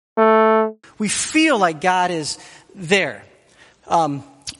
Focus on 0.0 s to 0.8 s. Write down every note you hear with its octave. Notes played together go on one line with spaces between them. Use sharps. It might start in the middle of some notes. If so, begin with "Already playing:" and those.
A3